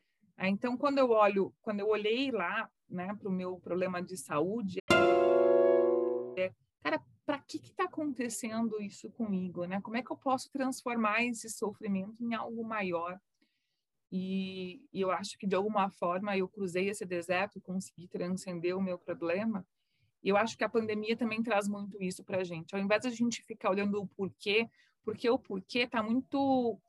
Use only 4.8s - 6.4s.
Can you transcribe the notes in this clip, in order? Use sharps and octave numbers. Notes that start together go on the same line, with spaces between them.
B2 F4 C#5 E5 F5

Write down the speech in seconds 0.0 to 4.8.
Então, quando eu olho, quando eu olhei lá, né, para o meu problema de saúde,